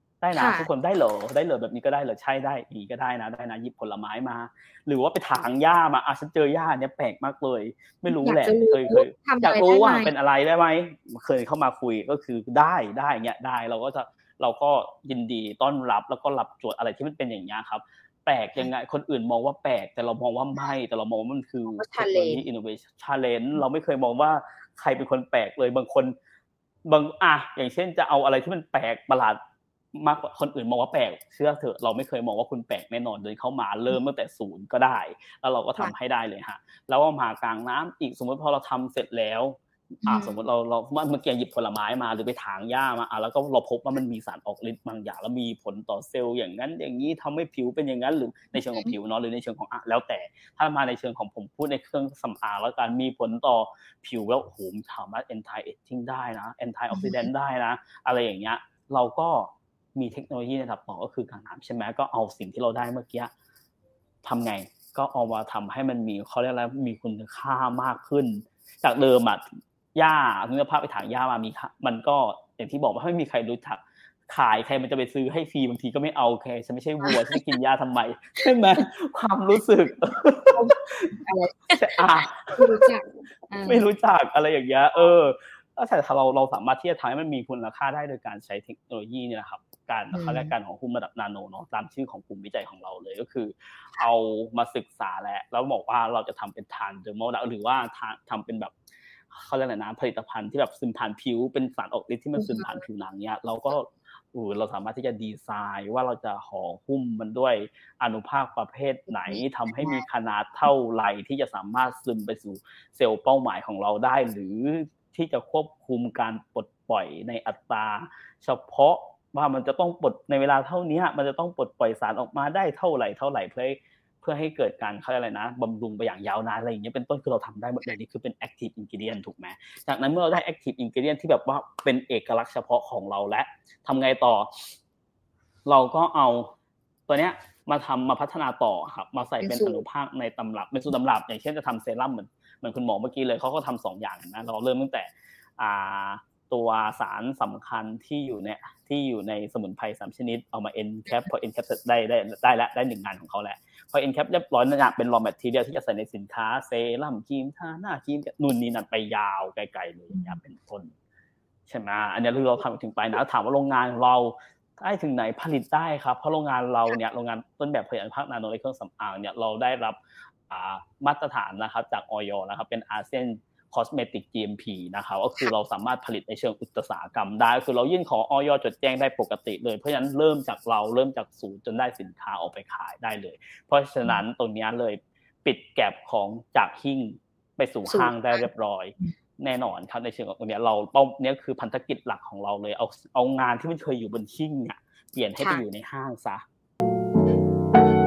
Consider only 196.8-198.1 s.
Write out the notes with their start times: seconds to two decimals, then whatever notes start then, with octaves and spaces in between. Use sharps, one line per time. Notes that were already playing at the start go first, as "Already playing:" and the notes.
Already playing: A#2 F#3 A3 F5
197.14 F#2 D#3 A3
197.73 F#2 D#3 A3 F#5